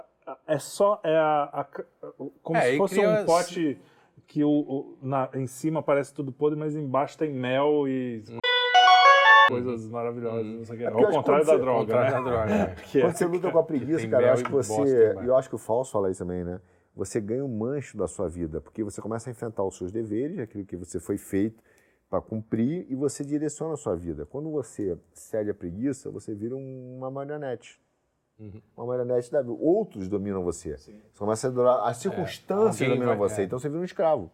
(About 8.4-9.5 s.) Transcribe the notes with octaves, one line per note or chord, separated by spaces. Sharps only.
B4
F#5
C#6
C#5
A5